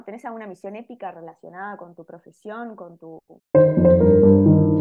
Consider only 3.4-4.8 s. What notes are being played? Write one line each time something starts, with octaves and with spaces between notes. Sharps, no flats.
D#3 C5
F2
C5
G2 A#4
G2
D#3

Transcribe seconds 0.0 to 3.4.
¿Tenés alguna misión épica relacionada con tu profesión, con tu,